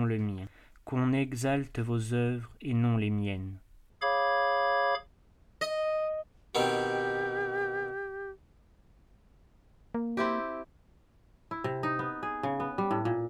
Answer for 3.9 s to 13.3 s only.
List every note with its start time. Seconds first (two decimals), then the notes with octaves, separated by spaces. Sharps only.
4.02 G#4 C#5 F5 B5 D6 G#6
5.61 D#5
6.55 B2 D#3 C4 G4
9.94 A#3
10.17 C4 E4 G4
11.51 E4
11.64 C3
11.83 D#4
11.99 B3
12.23 G#4
12.43 C#3
12.60 B3
12.78 G3
12.91 A2
13.05 A#2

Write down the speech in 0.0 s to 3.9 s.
le mien, qu'on exalte vos œuvres et non les miennes,